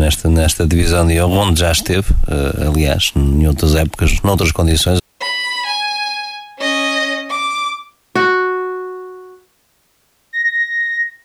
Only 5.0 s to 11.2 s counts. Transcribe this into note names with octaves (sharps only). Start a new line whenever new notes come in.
B5
G#5
C#4 D#5
D6
F#4
A#6